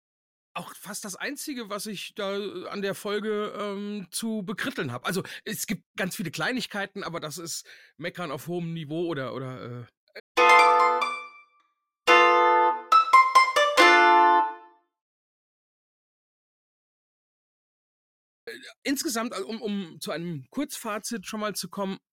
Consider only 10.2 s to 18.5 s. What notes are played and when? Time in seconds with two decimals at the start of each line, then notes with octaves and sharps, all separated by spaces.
10.37 B3 F4 A4
10.49 C6
10.59 D6
10.80 C6
11.01 D6
12.07 B3 F4 A4
12.92 E6
13.13 C6
13.35 C6
13.56 D5
13.77 D4 F4 A4 C5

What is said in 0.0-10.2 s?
auch fast das Einzige, was ich da an der Folge ähm, zu bekritteln habe. Also es gibt ganz viele Kleinigkeiten, aber das ist Meckern auf hohem Niveau oder oder äh, äh,